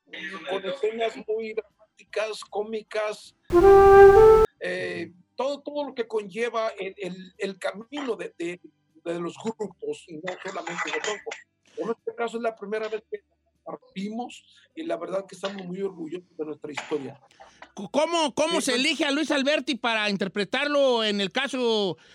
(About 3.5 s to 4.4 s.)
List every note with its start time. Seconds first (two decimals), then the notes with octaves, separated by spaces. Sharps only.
3.52 F4
3.62 G4
4.15 A4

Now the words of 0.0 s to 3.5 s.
con escenas muy cómicas,